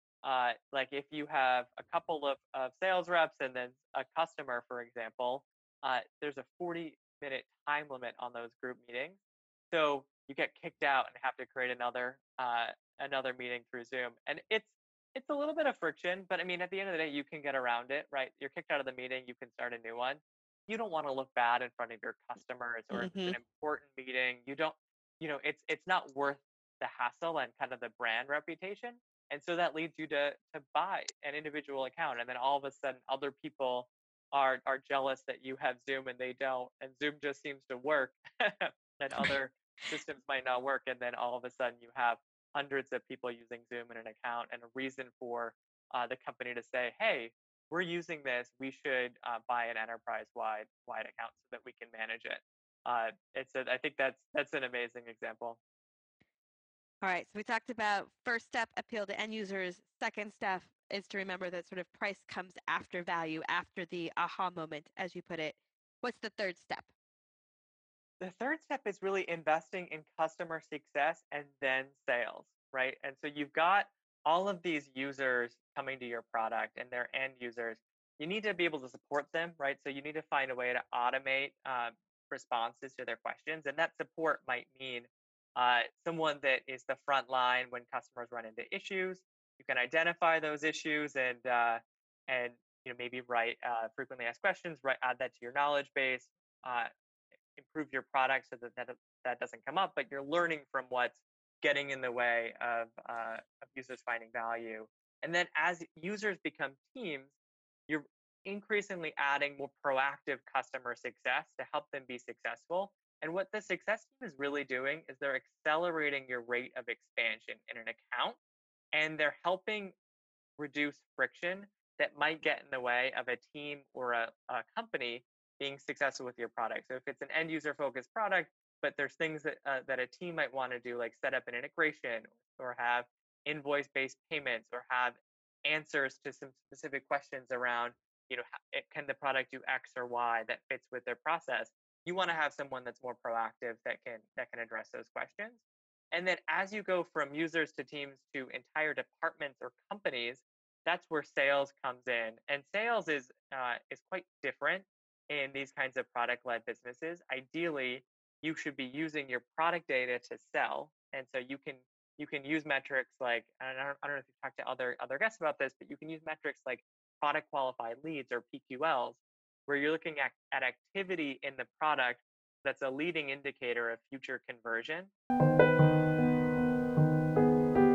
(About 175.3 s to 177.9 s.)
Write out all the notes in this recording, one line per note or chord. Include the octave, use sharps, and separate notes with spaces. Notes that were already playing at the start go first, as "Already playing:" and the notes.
Already playing: B3 G5
D#3 C5
B4
D#3
B3
B3
D#3
B3 G#4
B3 G4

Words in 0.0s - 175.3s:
uh, like if you have a couple of, of sales reps and then a customer, for example, uh, there's a 40 minute time limit on those group meetings. So you get kicked out and have to create another uh, another meeting through Zoom. And it's it's a little bit of friction, but I mean, at the end of the day, you can get around it, right? You're kicked out of the meeting, you can start a new one. You don't want to look bad in front of your customers or mm-hmm. it's an important meeting. You don't, you know, it's it's not worth the hassle and kind of the brand reputation. And so that leads you to to buy an individual account, and then all of a sudden, other people are are jealous that you have Zoom and they don't, and Zoom just seems to work, and other systems might not work and then all of a sudden you have hundreds of people using zoom in an account and a reason for uh, the company to say hey we're using this. We should uh, buy an enterprise wide wide account so that we can manage it. Uh, it's a, i think that's that's an amazing example. All right so we talked about first step appeal to end users. Second step is to remember that sort of price comes after value after the aha moment as you put it. What's the third step the third step is really investing in customer success and then sales, right? And so you've got all of these users coming to your product and their end users. You need to be able to support them, right? So you need to find a way to automate uh, responses to their questions. And that support might mean uh, someone that is the front line when customers run into issues. You can identify those issues and uh, and you know maybe write uh, frequently asked questions, right? Add that to your knowledge base. Improve your product so that that, that doesn't come up, but you're learning from what's getting in the way of, uh, of users finding value. And then as users become teams, you're increasingly adding more proactive customer success to help them be successful. And what the success team is really doing is they're accelerating your rate of expansion in an account and they're helping reduce friction that might get in the way of a team or a, a company being successful with your product. So if it's an end user focused product, but there's things that uh, that a team might want to do, like set up an integration or have invoice based payments or have answers to some specific questions around, you know, how, can the product do X or Y that fits with their process? You want to have someone that's more proactive that can that can address those questions. And then as you go from users to teams to entire departments or companies, that's where sales comes in. And sales is uh, is quite different in these kinds of product led businesses. Ideally, you should be using your product data to sell, and so you can you can use metrics like I don't, I don't know if you've talked to other other guests about this, but you can use metrics like product qualified leads or PQLs, where you're looking at, at activity in the product that's a leading indicator of future conversion